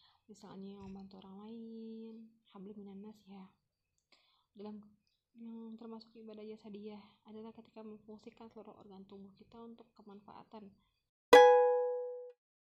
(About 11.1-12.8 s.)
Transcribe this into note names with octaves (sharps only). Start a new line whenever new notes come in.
B4 G#5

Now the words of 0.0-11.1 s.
Misalnya membantu orang lain, habli minanas ya. Dalam yang termasuk ibadah jasa dia adalah ketika memfungsikan seluruh organ tubuh kita untuk kemanfaatan,